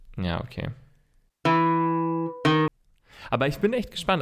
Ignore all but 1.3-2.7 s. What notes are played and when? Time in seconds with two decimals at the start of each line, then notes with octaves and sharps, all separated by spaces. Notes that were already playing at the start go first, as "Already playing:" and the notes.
1.45 E3
2.45 D#3